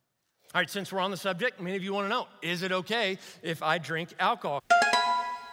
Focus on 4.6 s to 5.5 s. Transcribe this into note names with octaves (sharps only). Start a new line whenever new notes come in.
F5
G#5
B5